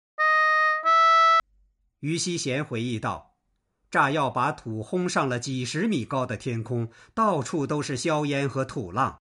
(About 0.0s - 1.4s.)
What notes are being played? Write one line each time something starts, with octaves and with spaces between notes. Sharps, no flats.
D#5
E5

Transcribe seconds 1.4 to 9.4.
于西贤回忆道：“炸药把土轰上了几十米高的天空，到处都是硝烟和土浪。